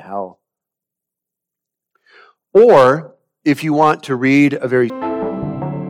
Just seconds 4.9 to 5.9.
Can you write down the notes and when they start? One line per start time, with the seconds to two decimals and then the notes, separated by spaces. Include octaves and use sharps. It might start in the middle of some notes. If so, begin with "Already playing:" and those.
Already playing: C4 C5
5.02 E4 A4 E5
5.22 G3
5.43 D3
5.62 F#3